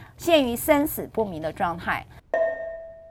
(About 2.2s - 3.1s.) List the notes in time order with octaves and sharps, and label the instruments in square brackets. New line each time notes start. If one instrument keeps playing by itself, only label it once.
[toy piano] E5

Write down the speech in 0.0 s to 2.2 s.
陷于生死不明的状态。